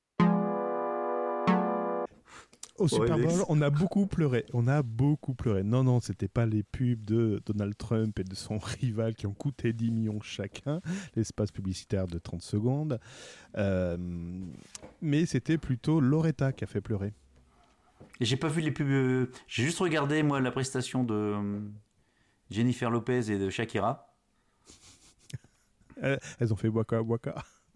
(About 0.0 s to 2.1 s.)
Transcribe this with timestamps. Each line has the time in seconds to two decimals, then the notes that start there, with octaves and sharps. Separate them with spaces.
0.20 F3 G#3 B3 F4 G#4 B4 D5
1.47 F#3 A3